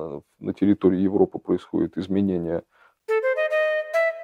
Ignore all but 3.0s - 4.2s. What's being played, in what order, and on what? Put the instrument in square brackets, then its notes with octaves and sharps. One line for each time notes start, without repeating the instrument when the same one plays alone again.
[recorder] A4
C5
D#5
D#5
E5